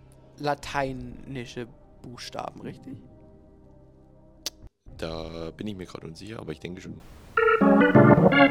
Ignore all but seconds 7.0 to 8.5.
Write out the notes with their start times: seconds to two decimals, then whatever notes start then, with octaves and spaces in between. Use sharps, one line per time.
7.37 A4 A#4
7.61 F#3 G#3 C#4
7.81 D4 B4
7.95 A#2 C#3 G3 A3 D4 F4
8.17 D#3 F3 F#3
8.32 C#4 C#5 F5